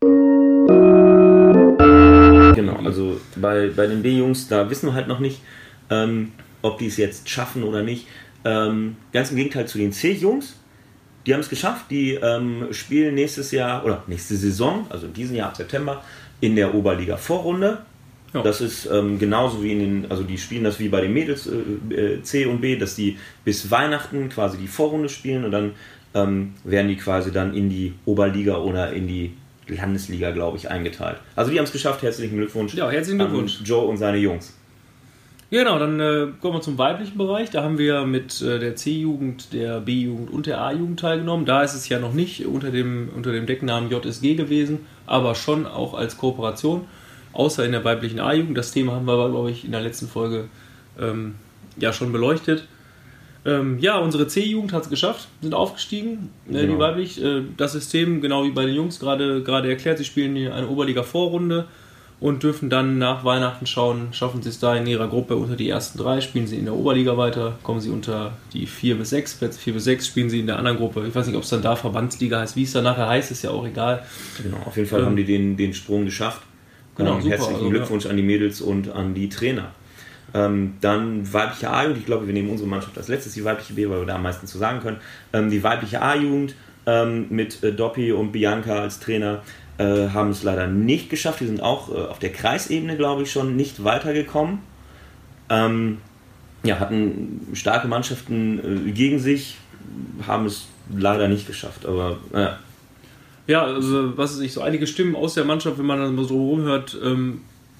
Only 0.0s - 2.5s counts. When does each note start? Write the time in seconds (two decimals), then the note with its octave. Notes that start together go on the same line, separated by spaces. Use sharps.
0.02 C#4 A#4
0.69 F#3 E4 F#4 D#5
1.54 C4 A4
1.80 E2 D4 A4 F5 E6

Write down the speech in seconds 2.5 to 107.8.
Genau, also bei, bei den B-Jungs, da wissen wir halt noch nicht, ähm, ob die es jetzt schaffen oder nicht. Ähm, ganz im Gegenteil zu den C-Jungs. Die haben es geschafft, die ähm, spielen nächstes Jahr oder nächste Saison, also in diesem Jahr ab September, in der Oberliga-Vorrunde. Ja. Das ist ähm, genauso wie in den, also die spielen das wie bei den Mädels äh, äh C und B, dass die bis Weihnachten quasi die Vorrunde spielen und dann ähm, werden die quasi dann in die Oberliga oder in die Landesliga, glaube ich, eingeteilt. Also die haben es geschafft, herzlichen Glückwunsch. Ja, herzlichen Glückwunsch. Joe und seine Jungs. Genau, dann äh, kommen wir zum weiblichen Bereich. Da haben wir mit äh, der C-Jugend, der B-Jugend und der A-Jugend teilgenommen. Da ist es ja noch nicht unter dem, unter dem Decknamen JSG gewesen, aber schon auch als Kooperation außer in der weiblichen A-Jugend. Das Thema haben wir aber, glaube ich, in der letzten Folge ähm, ja schon beleuchtet. Ähm, ja, unsere C-Jugend hat es geschafft, sind aufgestiegen, äh, Genau. die weiblich. Äh, das System, genau wie bei den Jungs gerade gerade erklärt, sie spielen hier eine Oberliga-Vorrunde und dürfen dann nach Weihnachten schauen, schaffen sie es da in ihrer Gruppe unter die ersten drei, spielen sie in der Oberliga weiter, kommen sie unter die vier bis sechs, Plätze vier bis sechs, spielen sie in der anderen Gruppe. Ich weiß nicht, ob es dann da Verbandsliga heißt, wie es dann nachher heißt, ist ja auch egal. Genau, auf jeden Fall Ähm, haben die den, den Sprung geschafft. Genau, Ähm, super, Herzlichen also, Glückwunsch an die Mädels und an die Trainer. Ähm, dann weibliche A-Jugend, ich glaube, wir nehmen unsere Mannschaft als letztes, die weibliche B, weil wir da am meisten zu sagen können. Ähm, die weibliche A-Jugend ähm, mit äh, Doppi und Bianca als Trainer äh, haben es leider nicht geschafft. Die sind auch äh, auf der Kreisebene, glaube ich, schon nicht weitergekommen. Ähm, ja, hatten starke Mannschaften äh, gegen sich, haben es leider nicht geschafft. Aber äh, Ja, also was weiß ich, so einige Stimmen aus der Mannschaft, wenn man dann so rumhört ähm,